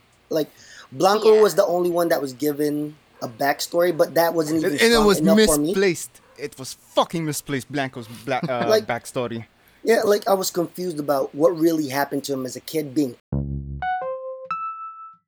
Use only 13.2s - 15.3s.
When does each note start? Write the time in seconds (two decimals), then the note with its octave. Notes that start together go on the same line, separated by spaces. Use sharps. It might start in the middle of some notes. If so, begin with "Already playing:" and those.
13.32 C#2
13.82 F#5
14.02 C5
14.51 E6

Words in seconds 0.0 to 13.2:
Like Blanco Yeah. was the only one that was given a backstory, but that wasn't even And it was enough for me. misplaced. It was fucking misplaced. Blanco's bla- uh, Like- backstory. Yeah, like I was confused about what really happened to him as a kid being